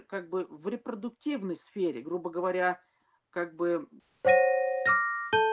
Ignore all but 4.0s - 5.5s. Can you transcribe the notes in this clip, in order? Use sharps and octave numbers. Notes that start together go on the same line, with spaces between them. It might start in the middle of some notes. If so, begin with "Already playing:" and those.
C5 C#5 F#5 A#6 D#7
D6 F6 A#6
A4 A5 G6 D#7 G7